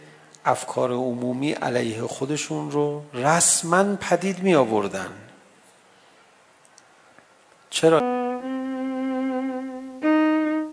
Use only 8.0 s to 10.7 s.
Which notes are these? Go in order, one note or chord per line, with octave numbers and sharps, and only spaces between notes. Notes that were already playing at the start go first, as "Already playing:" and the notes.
Already playing: B3
C4
D#4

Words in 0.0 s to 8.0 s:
افکار عمومی علیه خودشون رو رسما پدید می آوردن؟ چرا